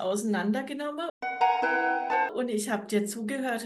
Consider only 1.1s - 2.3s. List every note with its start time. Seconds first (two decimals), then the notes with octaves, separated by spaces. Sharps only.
1.22 F#5
1.41 F5 F#5 G#5 A#5
1.62 E4 B4 G5
2.10 C5 F#5 A5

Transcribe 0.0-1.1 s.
auseinandergenommen